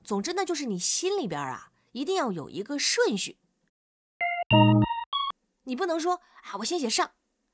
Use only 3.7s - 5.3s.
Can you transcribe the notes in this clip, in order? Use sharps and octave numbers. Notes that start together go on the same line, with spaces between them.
F5
A#2 G#3 D#4 A#5
A#5
C#6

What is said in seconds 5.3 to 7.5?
你不能说啊，我先写上。